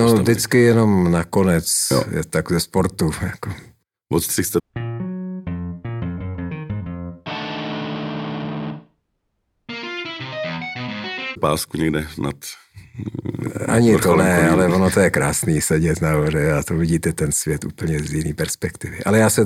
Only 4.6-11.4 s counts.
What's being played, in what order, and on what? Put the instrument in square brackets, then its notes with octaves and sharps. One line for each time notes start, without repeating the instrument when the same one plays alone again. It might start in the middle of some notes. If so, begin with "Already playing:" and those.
[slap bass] A#2
F#3
F2
A#2
F2
F#2
F2
D#3
G#2
F2
[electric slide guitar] D#3 A3 D4 D#5 F#5 A5
[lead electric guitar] A#3
F4
E4
C3
D#5
E2
F#5
B2
G#2
F#4
C4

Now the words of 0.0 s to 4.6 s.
postaveny. vždycky jenom nakonec, jo. tak ze sportu. Jako. Odstřih jste